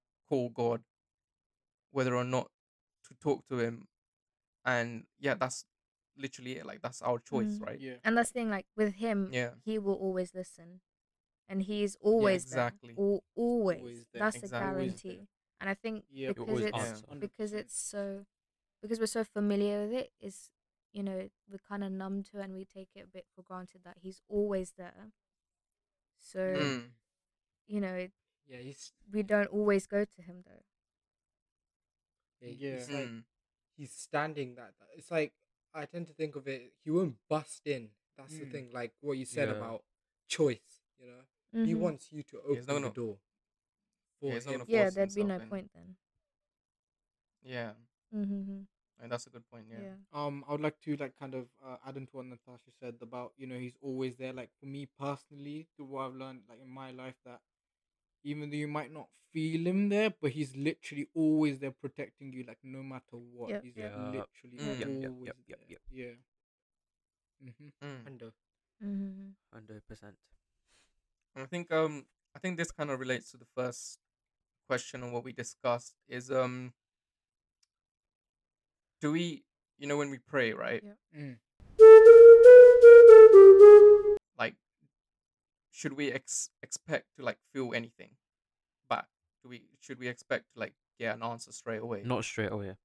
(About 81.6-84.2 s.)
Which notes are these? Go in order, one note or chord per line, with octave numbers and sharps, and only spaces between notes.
A4
A#4
B4
A#4
A4
G4
G#4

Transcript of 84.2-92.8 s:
like should we ex- expect to like feel anything back do we should we expect to like get an answer straight away Not straight away.